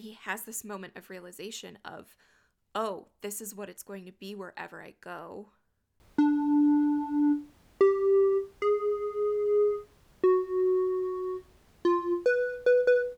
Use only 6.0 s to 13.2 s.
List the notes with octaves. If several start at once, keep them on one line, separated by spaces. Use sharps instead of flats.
D4
G4
G#4
F#4
F4
B4
B4
B4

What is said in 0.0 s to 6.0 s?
he has this moment of realization of, oh, this is what it's going to be wherever I go.